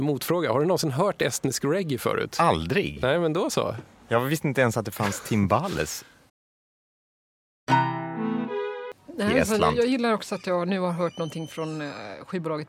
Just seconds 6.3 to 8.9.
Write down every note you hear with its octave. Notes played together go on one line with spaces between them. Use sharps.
C3 E3 A#5
A3 B3
G#4 B4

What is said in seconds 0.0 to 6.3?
en motfråga. Har du någonsin hört estnisk reggae förut? Aldrig! Nej, men då så. Jag visste inte ens att det fanns timbales.